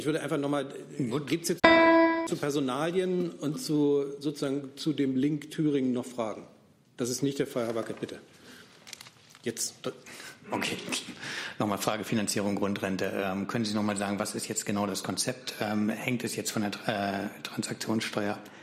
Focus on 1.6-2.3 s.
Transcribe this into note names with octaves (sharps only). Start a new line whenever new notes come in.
E4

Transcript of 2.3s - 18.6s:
zu Personalien und zu, sozusagen zu dem Link Thüringen noch Fragen? Das ist nicht der Fall, Herr Wackett, bitte. Jetzt. Okay. Nochmal Frage Finanzierung, Grundrente. Ähm, können Sie nochmal sagen, was ist jetzt genau das Konzept? Ähm, hängt es jetzt von der äh, Transaktionssteuer